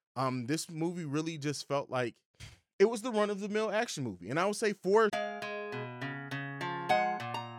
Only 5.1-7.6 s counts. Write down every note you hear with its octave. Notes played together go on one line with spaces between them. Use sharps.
G#3 F5
G#3
B2
C#3
C#3
F3
G#3 F#5
A#2
A#5